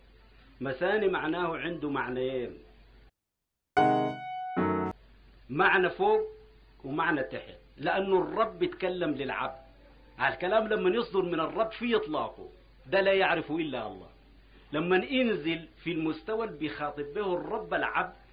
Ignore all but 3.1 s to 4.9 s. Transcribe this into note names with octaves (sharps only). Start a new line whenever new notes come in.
C3 D#3 G#3 F#5
F#2 D#3 F#3 A3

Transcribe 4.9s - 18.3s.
معنى فوق ومعنى تحت. لأنه الرب يتكلم للعبد. الكلام لما يصدر من الرب في إطلاقه ده لا يعرفه إلا الله. لما ينزل في المستوى اللي بيخاطب به الرب العبد